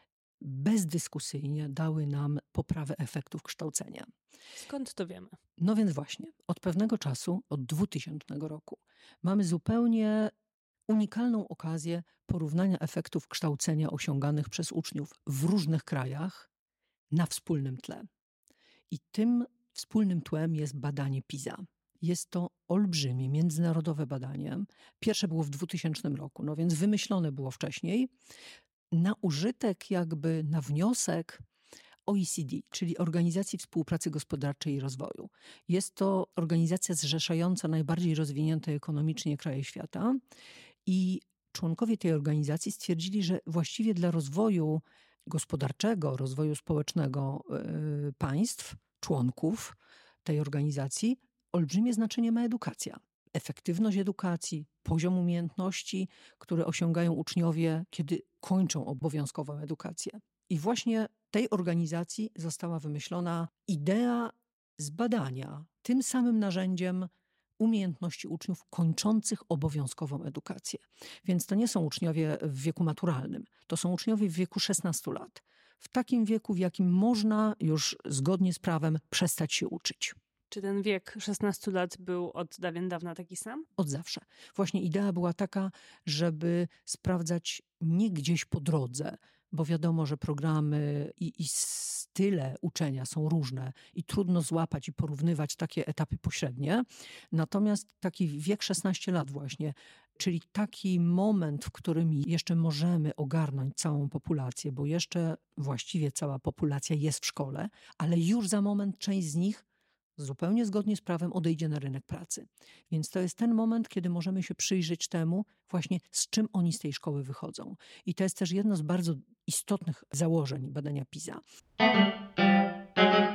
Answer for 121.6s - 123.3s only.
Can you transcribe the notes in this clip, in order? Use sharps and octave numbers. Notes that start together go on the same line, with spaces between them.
A3 B3
G3 A3
F3 G3
F#3 G#3
F#3 G#3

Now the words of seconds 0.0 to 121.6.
bezdyskusyjnie dały nam poprawę efektów kształcenia. Skąd to wiemy? No więc właśnie, od pewnego czasu, od 2000 roku, mamy zupełnie unikalną okazję porównania efektów kształcenia osiąganych przez uczniów w różnych krajach na wspólnym tle. I tym wspólnym tłem jest badanie PISA. Jest to olbrzymie międzynarodowe badanie. Pierwsze było w 2000 roku, no więc wymyślone było wcześniej na użytek, jakby na wniosek OECD, czyli Organizacji Współpracy Gospodarczej i Rozwoju. Jest to organizacja zrzeszająca najbardziej rozwinięte ekonomicznie kraje świata i członkowie tej organizacji stwierdzili, że właściwie dla rozwoju gospodarczego, rozwoju społecznego yy, państw, członków tej organizacji, olbrzymie znaczenie ma edukacja. Efektywność edukacji, poziom umiejętności, które osiągają uczniowie, kiedy kończą obowiązkową edukację. I właśnie tej organizacji została wymyślona idea zbadania tym samym narzędziem umiejętności uczniów kończących obowiązkową edukację. Więc to nie są uczniowie w wieku maturalnym, to są uczniowie w wieku 16 lat. W takim wieku, w jakim można już zgodnie z prawem przestać się uczyć. Czy ten wiek 16 lat był od dawien dawna taki sam? Od zawsze. Właśnie idea była taka, żeby sprawdzać nie gdzieś po drodze, bo wiadomo, że programy i, i style uczenia są różne i trudno złapać i porównywać takie etapy pośrednie. Natomiast taki wiek 16 lat właśnie, czyli taki moment, w którym jeszcze możemy ogarnąć całą populację, bo jeszcze właściwie cała populacja jest w szkole, ale już za moment część z nich zupełnie zgodnie z prawem odejdzie na rynek pracy. Więc to jest ten moment, kiedy możemy się przyjrzeć temu, właśnie z czym oni z tej szkoły wychodzą. I to jest też jedno z bardzo istotnych założeń badania PISA,